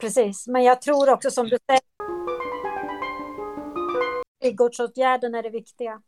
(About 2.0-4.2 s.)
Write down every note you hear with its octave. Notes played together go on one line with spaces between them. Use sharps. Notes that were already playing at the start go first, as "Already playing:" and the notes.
Already playing: G#4
F4
B4 D6
C6
D4
B5
G4 G#5
G5
D4
B5
C5 C6
D4
G#4
D4
F4 D#6
D6
B4
C6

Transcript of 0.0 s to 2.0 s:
Precis, men jag tror också som du säger